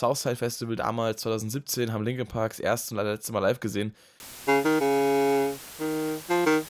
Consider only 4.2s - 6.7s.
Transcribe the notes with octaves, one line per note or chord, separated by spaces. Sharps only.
C#3
D#3
C#3
D#3
F3
D#3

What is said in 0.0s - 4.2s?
Southside Festival damals 2017, haben Linkin Parks erste und letzte Mal live gesehen